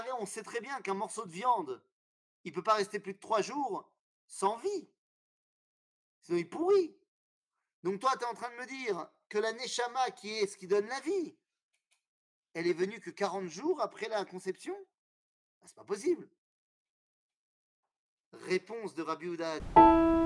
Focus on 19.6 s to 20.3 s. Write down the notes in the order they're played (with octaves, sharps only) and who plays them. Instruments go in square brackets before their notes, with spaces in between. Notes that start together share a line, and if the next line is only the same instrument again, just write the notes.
[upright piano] E4 [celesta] A5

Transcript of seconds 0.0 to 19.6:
on sait très bien qu'un morceau de viande, il ne peut pas rester plus de trois jours sans vie. Sinon il pourrit. Donc toi, tu es en train de me dire que la Neshama, qui est ce qui donne la vie, elle est venue que 40 jours après la conception? Ah, c'est pas possible. Réponse de Rabbi Uda